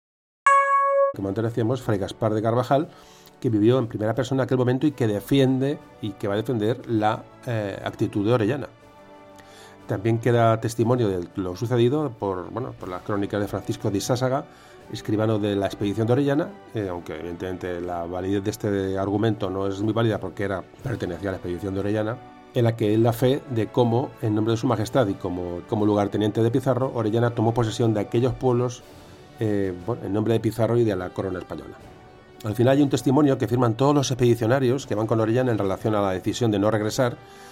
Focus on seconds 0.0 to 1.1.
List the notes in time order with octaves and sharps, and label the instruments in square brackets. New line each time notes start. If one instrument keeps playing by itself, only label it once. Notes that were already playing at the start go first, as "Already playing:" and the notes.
[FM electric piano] C#5